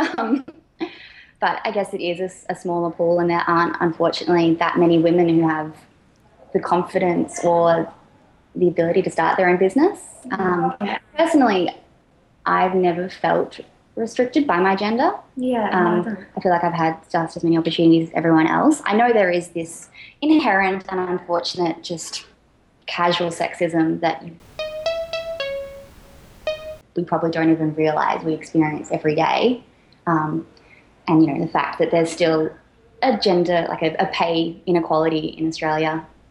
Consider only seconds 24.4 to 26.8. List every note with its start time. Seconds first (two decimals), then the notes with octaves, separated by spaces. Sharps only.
24.59 D#5
24.86 E5
25.13 E5
25.40 C#5
26.47 D#5